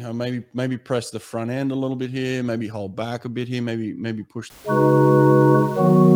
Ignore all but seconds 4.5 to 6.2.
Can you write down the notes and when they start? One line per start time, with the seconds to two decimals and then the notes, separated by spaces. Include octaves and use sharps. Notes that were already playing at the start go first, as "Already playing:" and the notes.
4.67 C#3 G#3 D#4 F#4 B4
5.76 D#3 F#3 B3 F#4